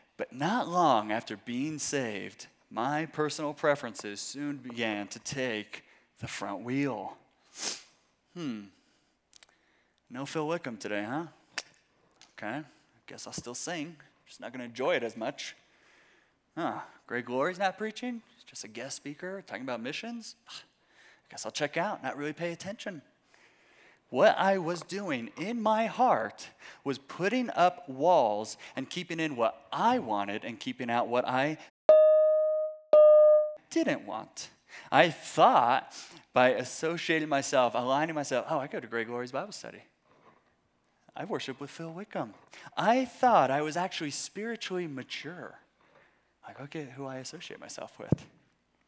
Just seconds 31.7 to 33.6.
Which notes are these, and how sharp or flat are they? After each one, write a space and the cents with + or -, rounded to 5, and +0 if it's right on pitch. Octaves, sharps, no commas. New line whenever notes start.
D#5 -5
D#5 -45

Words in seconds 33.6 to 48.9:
didn't want. I thought by associating myself, aligning myself, oh, I go to Greg Laurie's Bible study. I worship with Phil Wickham. I thought I was actually spiritually mature. Like, look at who I associate myself with.